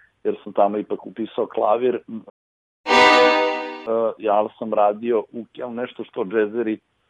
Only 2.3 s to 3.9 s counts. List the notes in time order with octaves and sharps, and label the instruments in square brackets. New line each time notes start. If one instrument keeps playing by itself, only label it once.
[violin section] B3 D#4 G4 B4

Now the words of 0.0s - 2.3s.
jer sam tamo ipak upisao klavir,